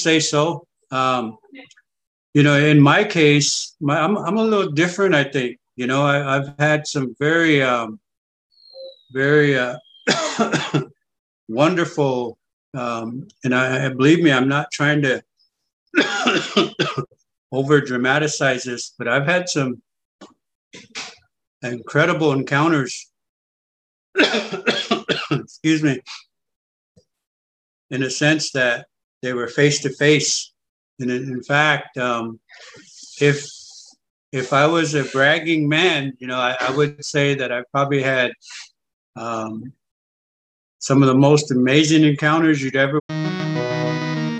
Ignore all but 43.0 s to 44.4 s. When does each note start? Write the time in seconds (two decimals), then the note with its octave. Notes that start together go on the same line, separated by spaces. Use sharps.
43.09 D#3
43.24 F#3
43.40 D#3
43.55 B2 B3
43.70 D#3
43.87 B3
44.01 D#3
44.17 A#3